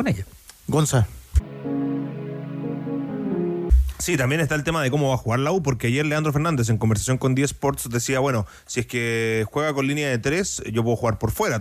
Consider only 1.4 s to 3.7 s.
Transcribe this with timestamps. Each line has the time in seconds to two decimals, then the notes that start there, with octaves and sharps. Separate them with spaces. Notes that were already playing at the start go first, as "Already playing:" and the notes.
Already playing: C#3 E3 G#3
1.64 A#3 C#4
2.63 A#3 C#4
2.86 A#3 C#4
3.08 G#3 C4
3.24 G3
3.31 F3 G#3